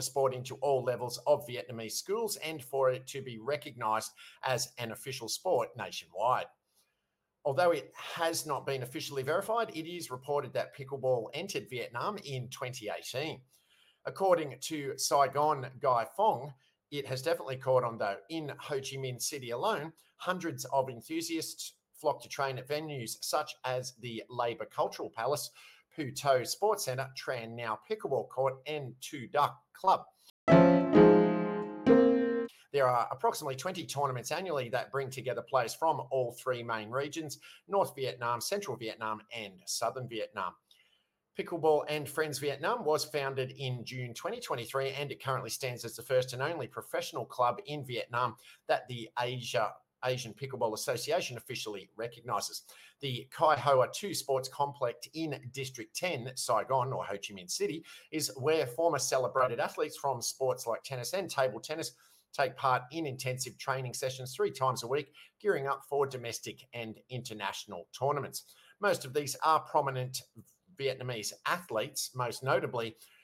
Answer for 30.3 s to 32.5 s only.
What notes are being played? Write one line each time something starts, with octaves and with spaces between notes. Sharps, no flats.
F3 C#4 E5
F3 G#3 D#4
A#3 C4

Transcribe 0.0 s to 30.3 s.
the sport into all levels of Vietnamese schools and for it to be recognised as an official sport nationwide. Although it has not been officially verified, it is reported that pickleball entered Vietnam in 2018. According to Saigon Giai Phong, it has definitely caught on though. In Ho Chi Minh City alone, hundreds of enthusiasts flock to train at venues such as the Labour Cultural Palace, Phu Tho Sports Centre, Tran Now Pickleball Court, and Thu Duc Club.